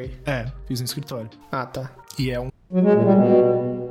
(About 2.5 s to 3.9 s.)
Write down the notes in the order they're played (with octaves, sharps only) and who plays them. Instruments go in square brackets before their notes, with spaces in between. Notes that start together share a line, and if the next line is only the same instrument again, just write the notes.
[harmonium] F#3
G#3
A#2
G3
B2